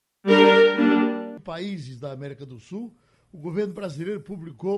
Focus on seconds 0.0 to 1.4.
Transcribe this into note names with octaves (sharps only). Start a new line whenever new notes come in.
G3 D4 A#4
G3 A#3 D4